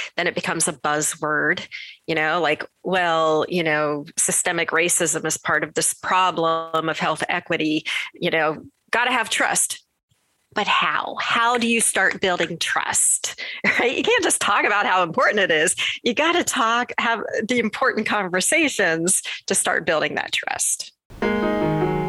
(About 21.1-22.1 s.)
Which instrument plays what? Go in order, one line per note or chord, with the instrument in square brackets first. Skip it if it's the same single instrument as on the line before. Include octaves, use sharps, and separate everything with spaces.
[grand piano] G#3 [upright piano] A#3
[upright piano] D#4
D#3
F#3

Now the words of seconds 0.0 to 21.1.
then it becomes a buzzword, you know, like, well, you know, systemic racism is part of this problem of health equity, you know, got to have trust. But how? How do you start building trust? Right? You can't just talk about how important it is. You got to talk, have the important conversations to start building that trust.